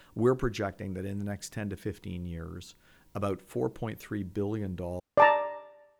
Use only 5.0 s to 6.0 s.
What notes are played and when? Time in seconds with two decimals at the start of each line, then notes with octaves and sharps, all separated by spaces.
5.17 D5 A5 A#5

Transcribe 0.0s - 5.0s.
we're projecting that in the next 10 to 15 years, about $4.3 billion